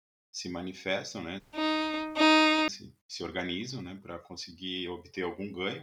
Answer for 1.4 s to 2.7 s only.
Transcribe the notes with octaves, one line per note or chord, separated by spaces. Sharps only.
D#4
D#4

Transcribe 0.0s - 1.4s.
se manifestam, né?